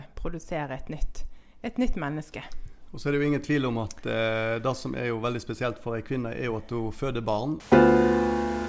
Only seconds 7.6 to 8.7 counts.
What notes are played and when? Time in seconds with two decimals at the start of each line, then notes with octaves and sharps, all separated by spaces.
7.72 D2 B3 F4 C5